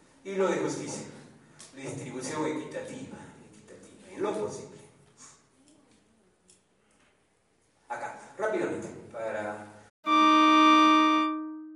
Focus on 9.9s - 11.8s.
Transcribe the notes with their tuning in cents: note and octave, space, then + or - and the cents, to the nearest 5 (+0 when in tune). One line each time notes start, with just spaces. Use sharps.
D#4 +0 D6 +0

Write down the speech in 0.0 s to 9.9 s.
Y lo de justicia, distribución equitativa, equitativa, en lo posible. Acá, rápidamente, para